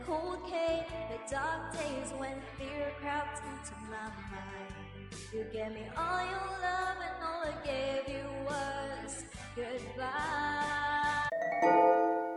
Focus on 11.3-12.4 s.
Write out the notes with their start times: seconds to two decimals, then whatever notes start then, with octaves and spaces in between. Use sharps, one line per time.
11.32 E5
11.42 F5
11.52 G5
11.62 E4 A4 C5 F5 A5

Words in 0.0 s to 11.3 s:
cold came, the dark days when fear crept into my mind. You gave me all your love, and all I gave you was goodbye.